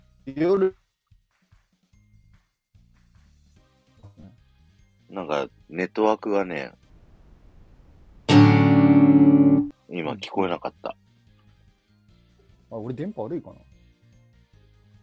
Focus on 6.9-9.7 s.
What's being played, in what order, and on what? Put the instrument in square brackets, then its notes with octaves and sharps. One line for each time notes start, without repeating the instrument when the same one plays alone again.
[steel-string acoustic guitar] A2 D3 F#3 G3 C#4 D4